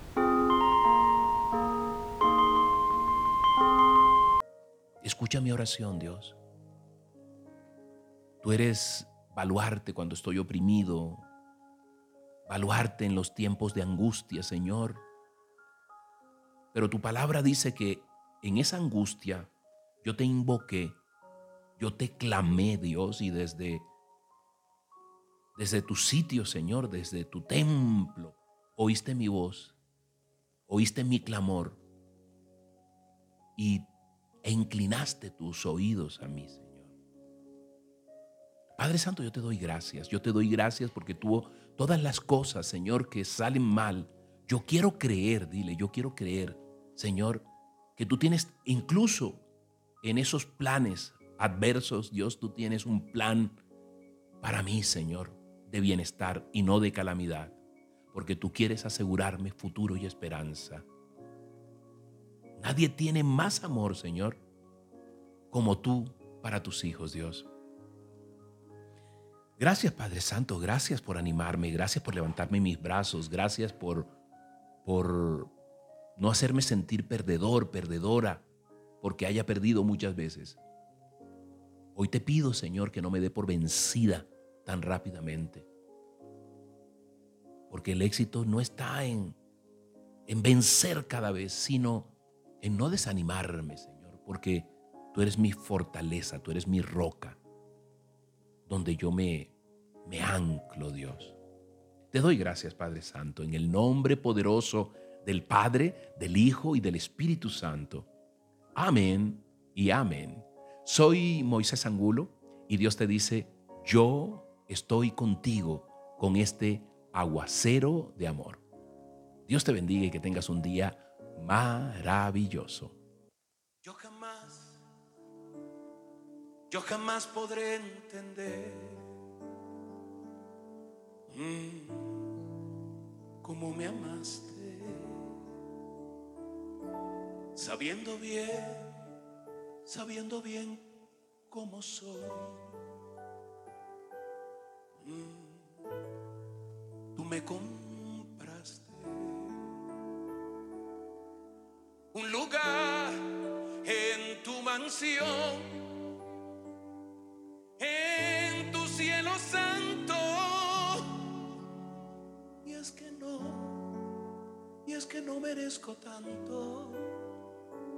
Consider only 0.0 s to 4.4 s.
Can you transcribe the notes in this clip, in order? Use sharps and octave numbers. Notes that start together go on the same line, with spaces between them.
C4 F4 G#4
C6
A#5
C6
A#3 G#4 A#5
A#3 G#4
A#3 D#4 G#4 C6
C6
C6
C6
A#3 D#4 G#4 C6
C6
C6
C6
C4 G#4 C6
C6
C6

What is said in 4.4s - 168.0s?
Escucha mi oración, Dios. Tú eres baluarte cuando estoy oprimido, baluarte en los tiempos de angustia, Señor. Pero tu palabra dice que en esa angustia yo te invoqué, yo te clamé, Dios, y desde desde tu sitio, Señor, desde tu templo, oíste mi voz oíste mi clamor y, e inclinaste tus oídos a mí, Señor. Padre Santo, yo te doy gracias. Yo te doy gracias porque tú todas las cosas, Señor, que salen mal, yo quiero creer, dile, yo quiero creer, Señor, que tú tienes incluso en esos planes adversos, Dios, tú tienes un plan para mí, Señor, de bienestar y no de calamidad porque tú quieres asegurarme futuro y esperanza. Nadie tiene más amor, Señor, como tú para tus hijos, Dios. Gracias, Padre Santo, gracias por animarme, gracias por levantarme mis brazos, gracias por, por no hacerme sentir perdedor, perdedora, porque haya perdido muchas veces. Hoy te pido, Señor, que no me dé por vencida tan rápidamente. Porque el éxito no está en, en vencer cada vez, sino en no desanimarme, Señor, porque tú eres mi fortaleza, tú eres mi roca, donde yo me, me anclo, Dios. Te doy gracias, Padre Santo, en el nombre poderoso del Padre, del Hijo y del Espíritu Santo. Amén y amén. Soy Moisés Angulo y Dios te dice, yo estoy contigo con este aguacero de amor. Dios te bendiga y que tengas un día maravilloso. Yo jamás, yo jamás podré entender mm, cómo me amaste, sabiendo bien, sabiendo bien cómo soy. Mm me compraste un lugar en tu mansión, en tu cielo santo. Y es que no, y es que no merezco tanto.